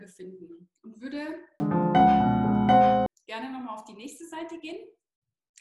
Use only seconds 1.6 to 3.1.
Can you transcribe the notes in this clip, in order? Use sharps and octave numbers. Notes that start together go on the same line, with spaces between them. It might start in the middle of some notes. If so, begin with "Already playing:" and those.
Already playing: D3 E3 G#3
F3
C#2 F#5
B2
G#3
C4 F#5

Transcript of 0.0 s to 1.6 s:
befinden. Und würde